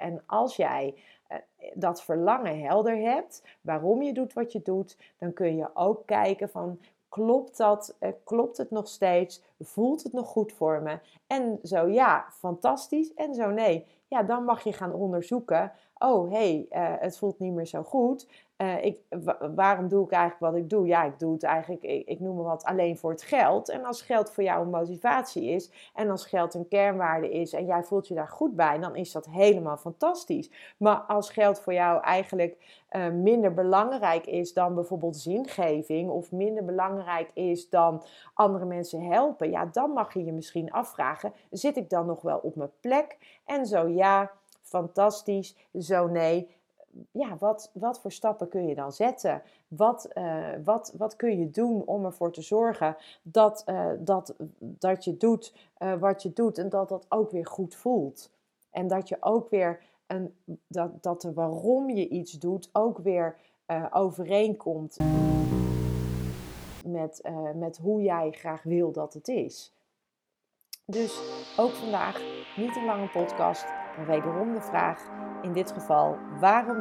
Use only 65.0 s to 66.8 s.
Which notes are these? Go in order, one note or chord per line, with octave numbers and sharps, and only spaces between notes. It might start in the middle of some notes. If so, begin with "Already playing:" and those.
Already playing: C2 D#3
B1
B1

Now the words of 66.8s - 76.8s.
met, met hoe jij graag wil dat het is. Dus ook vandaag niet een lange podcast, maar wederom de vraag in dit geval: waarom